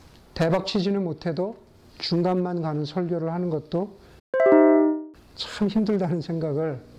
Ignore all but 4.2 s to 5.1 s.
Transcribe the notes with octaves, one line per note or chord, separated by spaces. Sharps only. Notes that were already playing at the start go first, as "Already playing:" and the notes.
C5
E5
G4
D#4